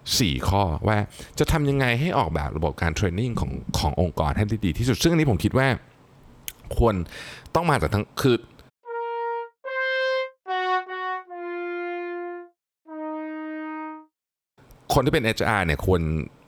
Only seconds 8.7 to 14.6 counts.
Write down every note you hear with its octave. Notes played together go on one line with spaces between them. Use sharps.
A#4
C5
F#4
F#4
F4
D#4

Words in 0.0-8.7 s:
4 ข้อว่า จะทำยังไงให้ออกแบบระบบการเทรนนิ่งของขององค์กรให้ได้ดีที่สุด ซึ่งอันนี้ผมคิดว่าควรต้องมาจากทั้งคือ